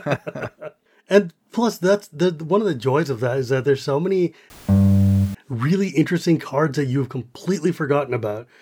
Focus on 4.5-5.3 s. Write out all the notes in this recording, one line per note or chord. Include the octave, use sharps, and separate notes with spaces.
G2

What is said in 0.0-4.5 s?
And plus, that's the one of the joys of that is that there's so many